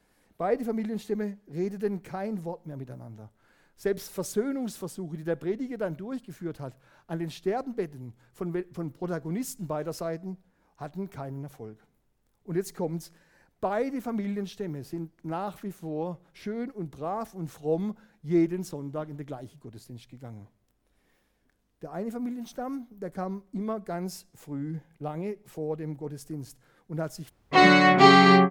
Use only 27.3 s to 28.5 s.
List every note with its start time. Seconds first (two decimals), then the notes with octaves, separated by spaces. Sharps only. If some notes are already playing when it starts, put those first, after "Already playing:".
27.54 D3 F#3 F#4
27.96 C#3 F#3 G4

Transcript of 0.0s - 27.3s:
Beide Familienstämme redeten kein Wort mehr miteinander. Selbst Versöhnungsversuche, die der Prediger dann durchgeführt hat, an den Sterbenbetten von, von Protagonisten beider Seiten, hatten keinen Erfolg. Und jetzt kommt's. Beide Familienstämme sind nach wie vor schön und brav und fromm jeden Sonntag in den gleichen Gottesdienst gegangen. Der eine Familienstamm, der kam immer ganz früh, lange vor dem Gottesdienst und hat sich